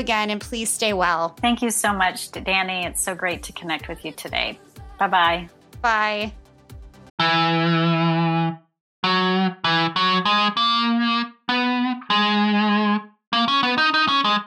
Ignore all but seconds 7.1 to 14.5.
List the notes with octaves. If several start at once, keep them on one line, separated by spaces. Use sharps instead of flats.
E3
F#3
E3
F#3
G#3
A#3
B3
G#3
A#3
C#4
B3
D#4
D#4
C#4
G#3